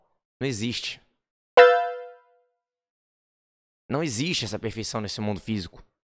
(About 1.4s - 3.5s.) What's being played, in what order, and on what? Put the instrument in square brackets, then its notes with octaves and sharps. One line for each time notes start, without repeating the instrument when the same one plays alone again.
[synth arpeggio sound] B4 F5 E6 G6 A6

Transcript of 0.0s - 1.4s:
Não existe.